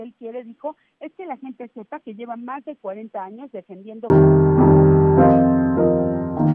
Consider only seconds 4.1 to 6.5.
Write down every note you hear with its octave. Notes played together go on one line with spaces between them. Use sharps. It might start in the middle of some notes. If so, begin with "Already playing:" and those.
Already playing: F2 C3 D#3 G3
F2 C3 D#3 G3
F3 C4 F4 A#4 D#5
F3 C4 F4 A#4 D#5
D#3 A#3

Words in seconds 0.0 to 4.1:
él quiere, dijo, es que la gente sepa que lleva más de 40 años defendiendo